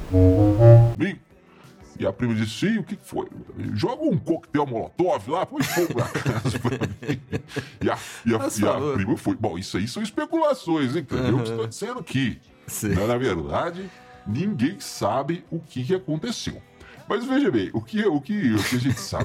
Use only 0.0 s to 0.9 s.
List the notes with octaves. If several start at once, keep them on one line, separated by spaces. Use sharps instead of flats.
F#2
G#2
A#2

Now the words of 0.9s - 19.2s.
mim? E a prima disse: Sim, o que foi? Joga um coquetel molotov lá, põe fogo na casa pra mim. E a, e a, Faz e a prima foi. Bom, isso aí são especulações, hein? cara? Eu que estou dizendo aqui. Mas, na verdade, ninguém sabe o que, que aconteceu. Mas veja bem, o que, o, que, o que a gente sabe